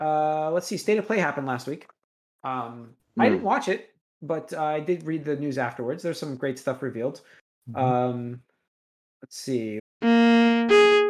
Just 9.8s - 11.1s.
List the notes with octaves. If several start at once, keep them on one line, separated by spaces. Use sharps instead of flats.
A#3
G#4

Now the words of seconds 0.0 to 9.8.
Uh, let's see. State of Play happened last week. Um, I Hmm. didn't watch it, but I did read the news afterwards. There's some great stuff revealed. Mhm. Um, let's see.